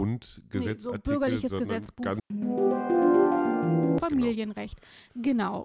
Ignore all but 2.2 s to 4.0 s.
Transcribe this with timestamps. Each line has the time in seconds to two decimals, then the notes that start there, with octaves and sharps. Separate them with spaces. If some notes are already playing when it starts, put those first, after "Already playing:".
2.30 G#3
2.42 B3
2.58 G4
2.71 C5
2.90 F4
3.02 D4
3.14 G4
3.32 F5
3.45 A#3
3.63 E3
3.83 C#4